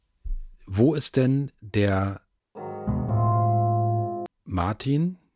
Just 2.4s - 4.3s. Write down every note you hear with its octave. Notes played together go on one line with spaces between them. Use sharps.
G#2 D#3 F#3
D2 B2 G#3
A2 C3 F4 C6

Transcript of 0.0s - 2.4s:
wo ist denn der